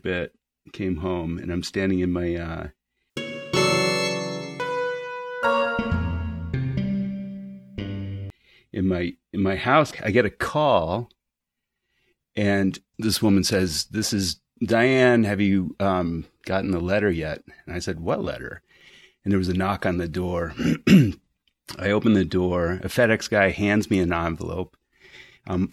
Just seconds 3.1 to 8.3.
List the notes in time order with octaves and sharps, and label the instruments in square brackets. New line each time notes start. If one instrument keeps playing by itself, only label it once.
[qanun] C#5
[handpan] C#3 E3 D5 [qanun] F#3 A4 [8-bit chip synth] C#6 E6 C7
[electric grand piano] B4
[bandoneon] A#3 C#5 [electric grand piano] A#5 F6
[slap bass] A3
E2
C3
G3
G2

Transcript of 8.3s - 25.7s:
in my in my house. I get a call, and this woman says, "This is Diane. Have you um, gotten the letter yet?" And I said, "What letter?" And there was a knock on the door. I open the door. A FedEx guy hands me an envelope. I'm